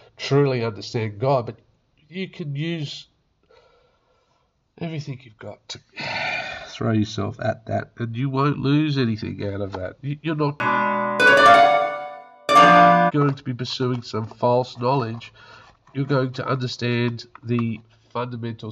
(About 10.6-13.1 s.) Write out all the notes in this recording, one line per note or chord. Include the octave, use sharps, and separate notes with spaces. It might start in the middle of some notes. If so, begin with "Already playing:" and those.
Already playing: B2 G#3 D4
B4
C#5
D5
F5
F#5
D5
F3 B3 D4 F5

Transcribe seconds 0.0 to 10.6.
truly understand God, but you can use everything you've got to throw yourself at that, and you won't lose anything out of that. You're not